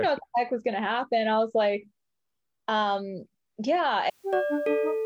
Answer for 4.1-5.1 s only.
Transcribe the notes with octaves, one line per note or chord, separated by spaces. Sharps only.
G4
F#4 D5
D4
D4 A4
D#4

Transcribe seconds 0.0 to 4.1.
i know what the heck was going to happen. I was like um yeah